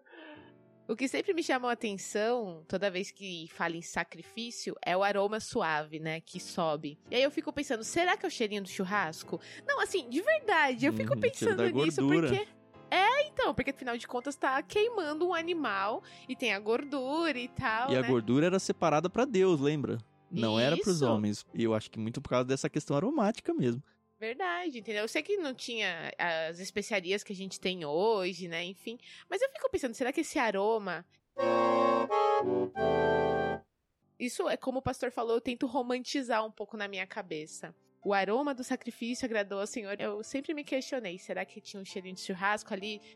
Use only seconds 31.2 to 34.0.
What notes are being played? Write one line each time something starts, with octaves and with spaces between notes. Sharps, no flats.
A#2 C4 C5 C#5 A#5
G#4 A4 C#5 D#5 G#5
G2 B2
E2 C3 A3 G5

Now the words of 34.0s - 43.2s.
Isso é como o pastor falou, eu tento romantizar um pouco na minha cabeça. O aroma do sacrifício agradou ao Senhor. Eu sempre me questionei: será que tinha um cheirinho de churrasco ali